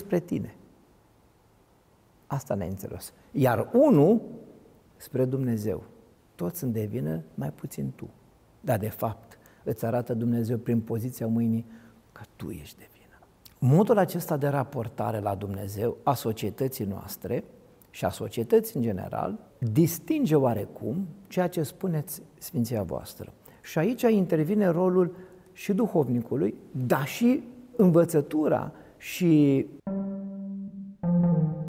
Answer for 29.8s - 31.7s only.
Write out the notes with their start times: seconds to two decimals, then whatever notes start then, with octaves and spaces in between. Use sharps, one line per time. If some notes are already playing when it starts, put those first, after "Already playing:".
29.87 G3
31.03 F3
31.23 F3
31.32 D#3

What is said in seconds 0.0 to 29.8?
spre tine. Asta ne-ai înțeles. Iar unul spre Dumnezeu. Toți sunt de vină, mai puțin tu. Dar de fapt îți arată Dumnezeu prin poziția mâinii că tu ești de vină. Modul acesta de raportare la Dumnezeu a societății noastre și a societății în general distinge oarecum ceea ce spuneți Sfinția voastră. Și aici intervine rolul și duhovnicului, dar și învățătura și